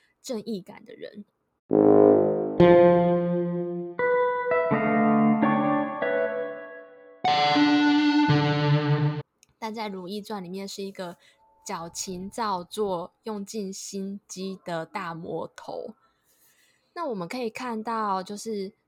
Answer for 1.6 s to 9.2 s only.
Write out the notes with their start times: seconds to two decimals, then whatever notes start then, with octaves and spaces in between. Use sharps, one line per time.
1.71 G#1
2.60 F3
3.99 B4
4.51 E5
4.71 D3 A3 D#5 F5
5.42 D4 C#5 D5 G5 C#6
6.02 B4 C#5 E5
7.25 D5 F#5
7.56 D4
8.29 D3